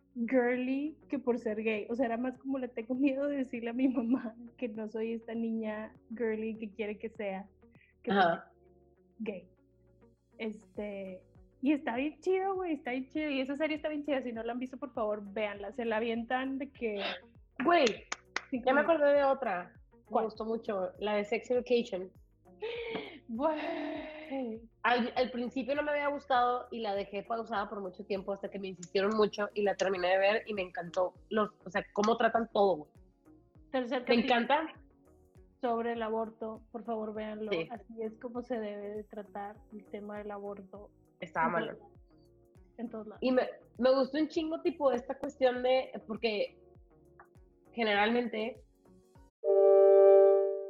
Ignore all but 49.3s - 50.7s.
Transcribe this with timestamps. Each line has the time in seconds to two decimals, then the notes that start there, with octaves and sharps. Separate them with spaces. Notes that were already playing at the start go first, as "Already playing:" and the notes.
49.45 G4 A4 D5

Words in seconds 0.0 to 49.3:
girly que por ser gay. O sea, era más como le tengo miedo de decirle a mi mamá que no soy esta niña girly que quiere que sea, que Ajá. gay. Este, y está bien chido, güey, está bien chido. Y esa serie está bien chida. Si no la han visto, por favor, véanla. Se la avientan de que. Güey, ya me acordé de otra. Me ¿Cuál? gustó mucho. La de Sex Education. Güey. Al, al principio no me había gustado y la dejé pausada por mucho tiempo hasta que me insistieron mucho y la terminé de ver y me encantó. Los, o sea, cómo tratan todo, güey. Tercer Me encanta. sobre el aborto. Por favor, véanlo. Sí. Así es como se debe de tratar el tema del aborto. Estaba malo. En todos lados. Y me, me gustó un chingo, tipo, esta cuestión de. Porque generalmente